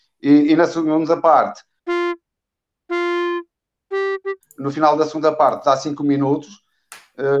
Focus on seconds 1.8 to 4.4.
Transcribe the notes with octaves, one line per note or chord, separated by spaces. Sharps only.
F4
F4
G4
G4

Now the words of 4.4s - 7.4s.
no final da segunda parte, dá cinco minutos,